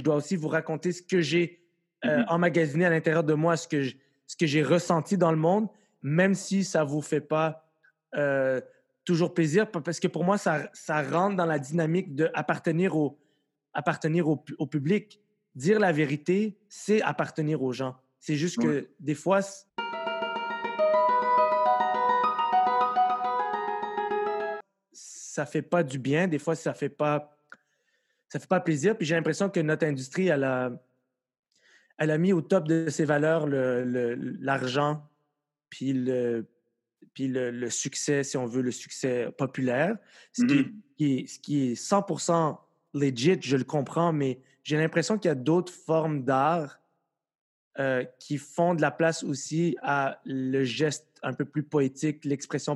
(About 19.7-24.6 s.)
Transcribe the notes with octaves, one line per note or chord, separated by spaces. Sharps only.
A#4
E5
A#4
A#4
A#4
A#5
A#4
D#5
B5
B4
B5
D#5
B5
F#5
A#5
B4
A#5
D#6
A#5
F#5
B4
D#6
F#5
D#6
B4
G#4
A#5
G#4
A#5
G#4
G#4
E5
G#5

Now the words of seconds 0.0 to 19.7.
Je dois aussi vous raconter ce que j'ai euh, Mhm. emmagasiné à l'intérieur de moi, ce que je- ce que j'ai ressenti dans le monde, même si ça vous fait pas euh, toujours plaisir, parce que pour moi, ça, ça rentre dans la dynamique de appartenir au, appartenir au, pu- au public. Dire la vérité, c'est appartenir aux gens. C'est juste que des fois,